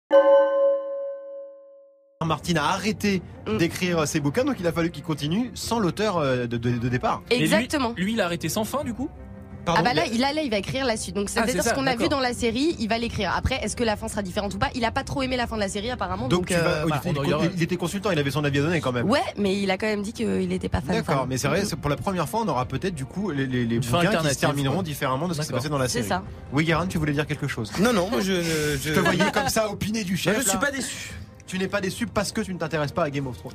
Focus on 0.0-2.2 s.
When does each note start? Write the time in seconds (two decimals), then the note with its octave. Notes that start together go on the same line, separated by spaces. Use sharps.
0.11 D#4 C#5 C6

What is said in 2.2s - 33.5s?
R. Martin a arrêté Mm. d'écrire ses bouquins, donc il a fallu qu'il continue sans l'auteur euh, de, de- de départ. Et lui- Exactement. Lui, il a arrêté sans fin, du coup? Pardon, ah bah là, il a- il a là, il va écrire la suite. Donc Ah, c'est-à-dire c'est ça, ce qu'on a vu dans la série, il va l'écrire. Après, est-ce que la fin sera différente ou pas? Il a pas trop aimé la fin de la série apparemment. donc, Donc, tu euh, vas, voilà. il, était, il consultant, il avait son avis à donner quand même. Ouais, mais il a quand même dit qu'il était pas fan. D'accord, mais c'est vrai, c'est pour la première fois, on aura peut-être du coup les, les, bouquins qui se termineront quoi. différemment de ce qui s'est passé dans la C'est série. ça. Oui, Guérin, tu voulais dire quelque chose? Non, non, moi je ne. Je te voyais comme ça opiner du chef. Je suis pas déçu. Tu n'es pas déçu parce que tu ne t'intéresses pas à Game of Thrones.